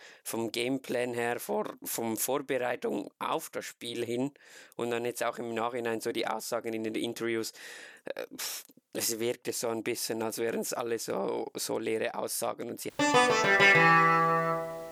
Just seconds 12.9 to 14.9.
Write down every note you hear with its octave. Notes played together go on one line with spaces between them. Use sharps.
D4
B3
A3
G3
G3
E3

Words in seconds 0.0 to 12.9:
vom Gameplan her, vor, vom Vorbereitung auf das Spiel hin und dann jetzt auch im Nachhinein so die Aussagen in den Interviews. Äh, es wirkte so ein bisschen, als wären es alle so, so leere Aussagen und sie